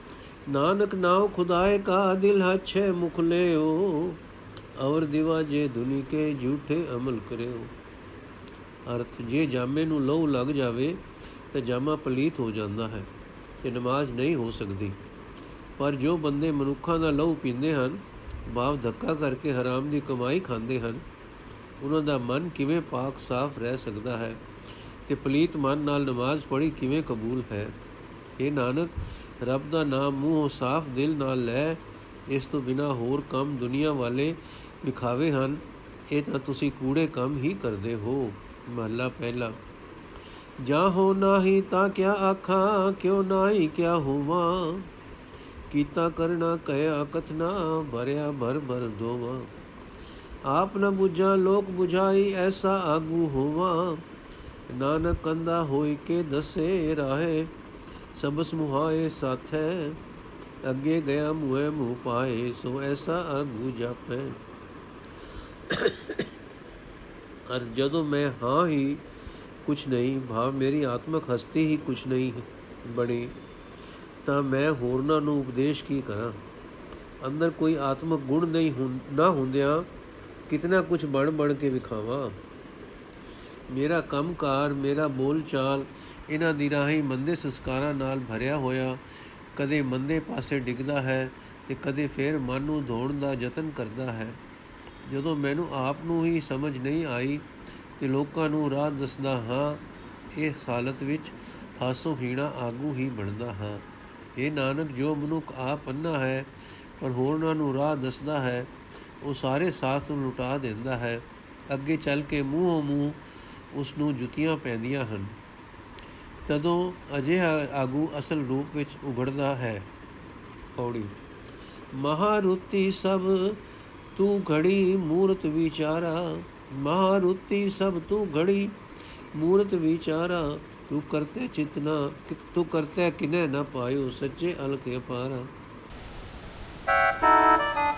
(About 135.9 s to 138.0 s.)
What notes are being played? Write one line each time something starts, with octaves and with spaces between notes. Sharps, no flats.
C#5 E5 F#5 G5
D#4 E4 F#4 A4
D5
D4 D#6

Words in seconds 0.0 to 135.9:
ਨਾਨਕ ਨਾਉ ਖੁਦਾਏ ਕਾ ਦਿਲ ਹਛੇ ਮੁਖ ਲਿਓ ਔਰ ਦਿਵਾ ਜੇ ਦੁਨੀ ਕੇ ਝੂਠੇ ਅਮਲ ਕਰਿਓ। ਅਰਥ, ਜੇ ਜਾਮੇ ਨੂੰ ਲਹੂ ਲੱਗ ਜਾਵੇ, ਤਾਂ ਜਾਮਾ ਪਲੀਤ ਹੋ ਜਾਂਦਾ ਹੈ ਤੇ ਨਮਾਜ਼ ਨਹੀਂ ਹੋ ਸਕਦੀ। ਪਰ ਜੋ ਬੰਦੇ ਮਨੁੱਖਾਂ ਦਾ ਲਹੂ ਪੀਂਦੇ ਹਨ ਬਾਪ ਧੱਕਾ ਕਰਕੇ ਹਰਾਮ ਦੀ ਕਮਾਈ ਖਾਂਦੇ ਹਨ, ਉਹਨਾਂ ਦਾ ਮਨ ਕਿਵੇਂ ਪਾਕ ਸਾਫ਼ ਰਹਿ ਸਕਦਾ ਹੈ ਤੇ ਪਲੀਤ ਮਨ ਨਾਲ ਨਮਾਜ਼ ਪੜ੍ਹੀ ਕਿਵੇਂ ਕਬੂਲ ਹੈ? ਇਹ ਨਾਨਕ ਰੱਬ ਦਾ ਨਾਮ ਮੂੰਹੋਂ ਸਾਫ਼ ਦਿਲ ਨਾਲ ਲੈ, ਇਸ ਤੋਂ ਬਿਨਾ ਹੋਰ ਕੰਮ ਦੁਨੀਆ ਵਾਲੇ ਵਿਖਾਵੇ ਹਨ। ਇਹ ਤਾਂ ਤੁਸੀਂ ਕੂੜੇ ਕੰਮ ਹੀ ਕਰਦੇ ਹੋ, ਮਹਲਾ ਪਹਿਲਾ। ਜਾ ਹੋ ਨਾਹੀ ਤਾਂ ਕਿਆ ਆਖਾਂ, ਕਿਉ ਨਾਹੀ ਕਿਆ ਹੋਵਾਂ? ਕੀਤਾ ਕਰਨਾ ਕਹਿਆ ਕਥਨਾ ਭਰਿਆ ਭਰ ਭਰ ਦੋਵਾ। ਆਪ ਨ 부ਝਾ ਲੋਕ 부ਝਾਈ ਐਸਾ ਆਗੂ ਹੋਵਾ। ਨਾਨਕ ਕੰਦਾ ਹੋਈ ਕੇ ਦਸੇ ਰਾਹੇ ਸਬਸ ਮੁਹਾਏ ਸਾਥੈ, ਅੱਗੇ ਗਿਆ ਮੂਹੇ ਮੂਹ ਪਾਏ, ਸੋ ਐਸਾ ਆਗੂ ਜਾਪੈ। ਅਰ ਜਦੋਂ ਮੈਂ ਹਾਂ ਹੀ ਕੁਛ ਨਹੀਂ, ਭਾਵ ਮੇਰੀ ਆਤਮਕ ਹਸਤੀ ਹੀ ਕੁਛ ਨਹੀਂ ਬਣੀ, ਤਾਂ ਮੈਂ ਹੋਰਨਾਂ ਨੂੰ ਉਪਦੇਸ਼ ਕੀ ਕਰਾਂ? ਅੰਦਰ ਕੋਈ ਆਤਮਕ ਗੁਣ ਨਹੀਂ ਨਾ ਹੁੰਦਿਆਂ ਕਿਤਨਾ ਕੁਝ ਬਣ ਬਣ ਕੇ ਵਿਖਾਵਾਂ? ਮੇਰਾ ਕੰਮਕਾਰ, ਮੇਰਾ ਬੋਲ ਚਾਲ ਇਹਨਾਂ ਦੀ ਰਾਹੀਂ ਮੰਦੇ ਸੰਸਕਾਰਾਂ ਨਾਲ ਭਰਿਆ ਹੋਇਆ, ਕਦੇ ਮੰਦੇ ਪਾਸੇ ਡਿੱਗਦਾ ਹੈ ਤੇ ਕਦੇ ਫੇਰ ਮਨ ਨੂੰ ਧੋਣ ਦਾ ਯਤਨ ਕਰਦਾ ਹੈ। ਜਦੋਂ ਮੈਨੂੰ ਆਪ ਨੂੰ ਹੀ ਸਮਝ ਨਹੀਂ ਆਈ ਤੇ ਲੋਕਾਂ ਨੂੰ ਰਾਹ ਦੱਸਦਾ ਹਾਂ, ਇਹ ਹਾਲਤ ਵਿੱਚ ਹਾਸੋ ਹੀਣਾ ਆਗੂ ਹੀ ਬਣਦਾ ਹਾਂ। ਇਹ ਨਾਨਕ, ਜੋ ਮਨੁੱਖ ਆਪ ਅੰਨਾ ਹੈ, ਪਰ ਹੋਰਨਾਂ ਨੂੰ ਰਾਹ ਦੱਸਦਾ ਹੈ, ਉਹ ਸਾਰੇ ਸਾਥ ਨੂੰ ਲੁਟਾ ਦਿੰਦਾ ਹੈ। ਅੱਗੇ ਚੱਲ ਕੇ ਮੂੰਹੋਂ ਮੂੰਹ ਉਸ ਨੂੰ ਜੁੱਤੀਆਂ ਪੈਂਦੀਆਂ ਹਨ। ਤਦੋਂ ਅਜਿਹਾ ਆਗੂ ਅਸਲ ਰੂਪ ਵਿੱਚ ਉਗੜਦਾ ਹੈ। ਪੌੜੀ। ਮਹਾਰੁਤੀ ਸਭ ਤੂੰ ਘੜੀ ਮੂਰਤ ਵਿਚਾਰਾ। ਮਹਾਰੁਤੀ ਸਭ ਤੂੰ ਘੜੀ ਮੂਰਤ ਵਿਚਾਰਾ। ਤੂੰ ਕਰਤੇ ਚਿਤਨਾ ਤੂੰ ਕਰਤੇ ਕਿਨੇ ਨਾ ਪਾਇਓ ਸੱਚੇ ਅਲਕ ਅਪਾਰਾ।